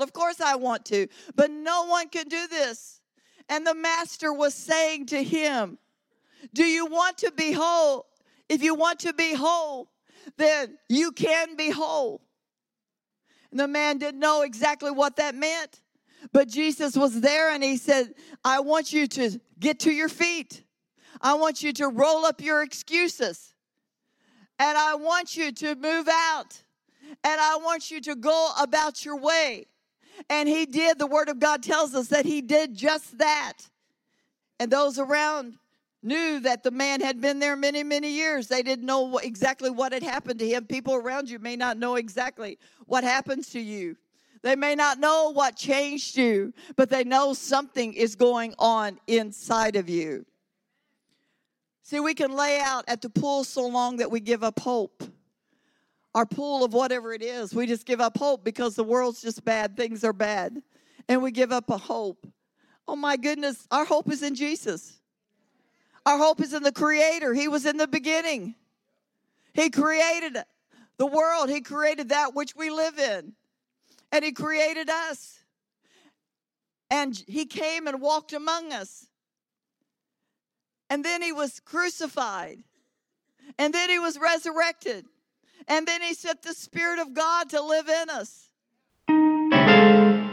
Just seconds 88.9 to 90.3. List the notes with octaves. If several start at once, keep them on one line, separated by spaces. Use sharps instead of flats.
D#4
D2 C3 G3 C#4 E4 C#5
G#3 G#4 A4 C5 F5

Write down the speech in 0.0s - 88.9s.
Of course, I want to, but no one can do this. And the master was saying to him, Do you want to be whole? If you want to be whole, then you can be whole. And the man didn't know exactly what that meant, but Jesus was there and he said, I want you to get to your feet. I want you to roll up your excuses. And I want you to move out. And I want you to go about your way. And he did. The word of God tells us that he did just that. And those around knew that the man had been there many, many years. They didn't know exactly what had happened to him. People around you may not know exactly what happens to you. They may not know what changed you, but they know something is going on inside of you. See, we can lay out at the pool so long that we give up hope. Our pool of whatever it is, we just give up hope because the world's just bad, things are bad, and we give up a hope. Oh my goodness, our hope is in Jesus. Our hope is in the Creator. He was in the beginning. He created the world, He created that which we live in, and He created us. And He came and walked among us. And then He was crucified. And then He was resurrected. And then He sent the Spirit of God to live in us.